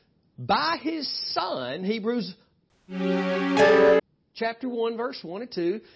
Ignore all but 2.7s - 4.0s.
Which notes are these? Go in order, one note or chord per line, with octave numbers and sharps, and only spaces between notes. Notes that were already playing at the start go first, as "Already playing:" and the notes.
F#3 C#4 G4
G3 G#4 A4 G#5